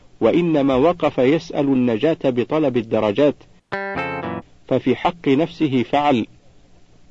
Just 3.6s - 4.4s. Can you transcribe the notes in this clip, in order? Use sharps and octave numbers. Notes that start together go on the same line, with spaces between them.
G3
F2 C#3 C4 A4
F#2 A#2 E3